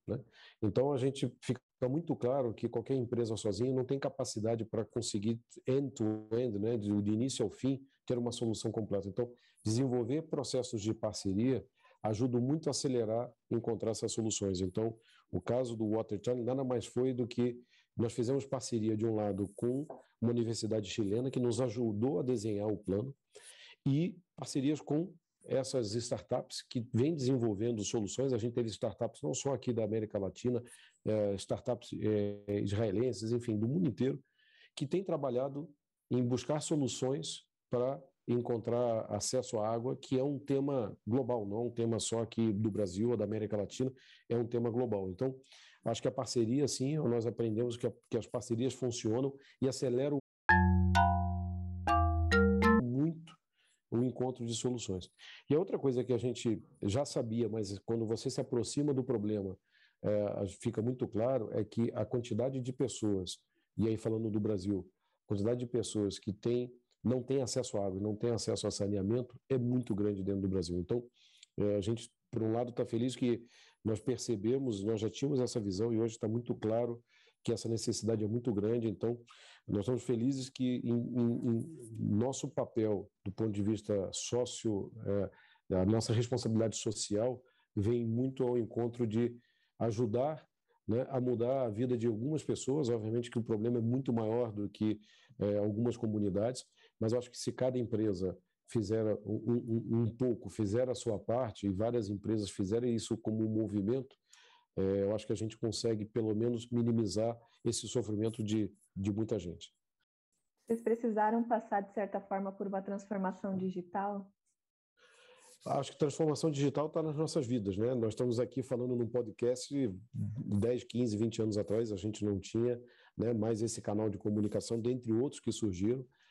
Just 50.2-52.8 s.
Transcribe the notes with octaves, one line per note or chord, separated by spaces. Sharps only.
F2 F#3
F5 G5 A#5 B5 F#6
E2 F5 D6
G3 A#4 F6
A3 A#4 C6 E6 A6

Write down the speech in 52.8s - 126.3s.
muito o encontro de soluções. E a outra coisa que a gente já sabia, mas quando você se aproxima do problema, é, fica muito claro, é que a quantidade de pessoas, e aí falando do Brasil, a quantidade de pessoas que tem, não tem acesso à água, não tem acesso a saneamento, é muito grande dentro do Brasil. Então, é, a gente, por um lado, está feliz que nós percebemos, nós já tínhamos essa visão e hoje está muito claro que essa necessidade é muito grande. Então, nós estamos felizes que, em, em, em nosso papel, do ponto de vista sócio, é, a nossa responsabilidade social vem muito ao encontro de ajudar né, a mudar a vida de algumas pessoas. Obviamente que o problema é muito maior do que é, algumas comunidades, mas eu acho que se cada empresa fizer um, um, um pouco, fizer a sua parte, e várias empresas fizerem isso como um movimento, é, eu acho que a gente consegue, pelo menos, minimizar esse sofrimento de, de muita gente. Vocês precisaram passar, de certa forma, por uma transformação digital? Acho que transformação digital está nas nossas vidas, né? Nós estamos aqui falando num podcast 10, 15, 20 anos atrás, a gente não tinha né, mais esse canal de comunicação, dentre outros que surgiram.